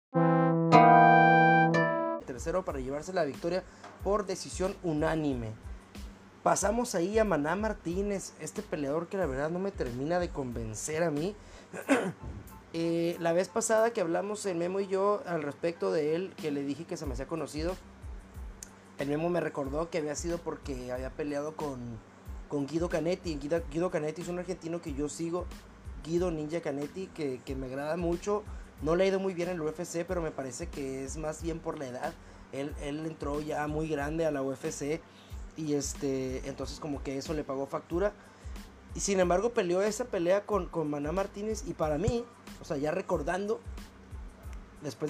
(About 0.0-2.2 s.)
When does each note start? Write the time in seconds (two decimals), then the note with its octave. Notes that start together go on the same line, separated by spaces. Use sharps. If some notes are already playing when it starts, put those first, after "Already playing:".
0.15 E3 C4
0.72 A#3 B3 D#4 G5
1.74 E4 D5